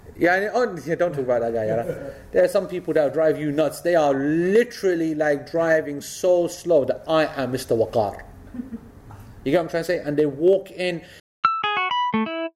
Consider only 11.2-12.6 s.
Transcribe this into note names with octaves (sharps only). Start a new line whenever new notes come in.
E6
G#4
F#4
B5
A3
E4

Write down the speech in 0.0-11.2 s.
Yeah, oh, yeah, don't talk about that guy. Yeah. there are some people that drive you nuts. They are literally like driving so slow that I am Mr. Waqar. You get what I'm trying to say? And they walk in